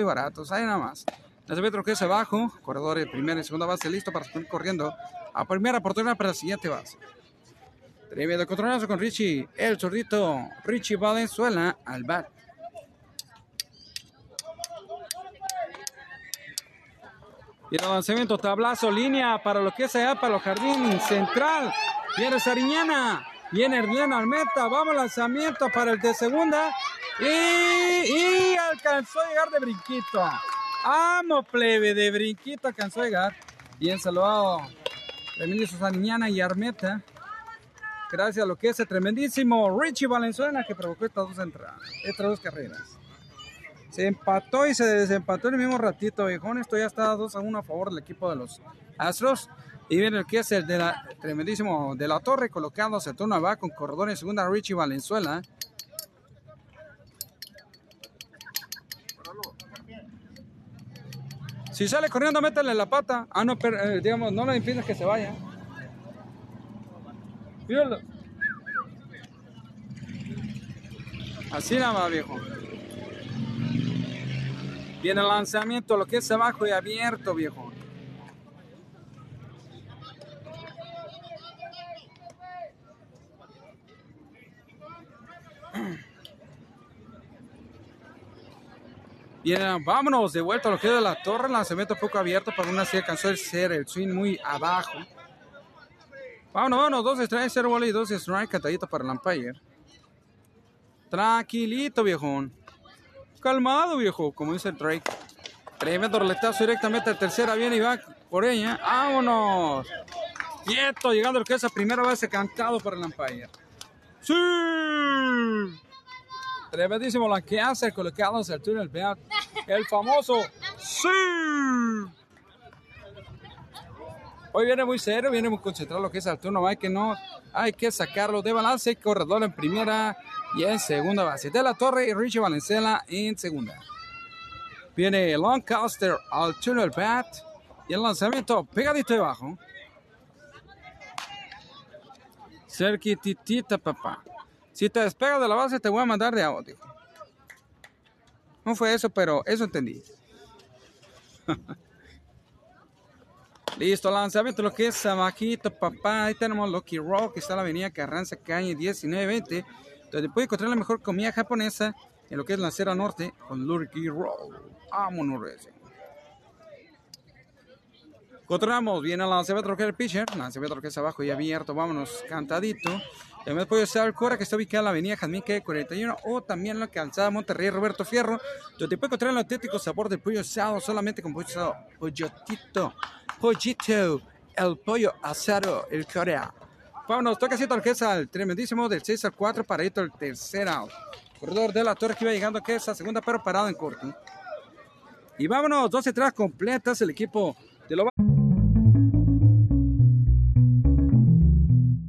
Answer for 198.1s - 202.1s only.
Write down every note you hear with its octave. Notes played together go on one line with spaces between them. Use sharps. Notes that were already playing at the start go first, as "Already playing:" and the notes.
G#3
C#3
G#3
F#3
A1 G#3
A3
A2
C#4
A1 D4
C#4
A2 D4
B1 C#4
B2
B1
B2
C#2 C#4
C#4
B2 A3
E3
C#2
B2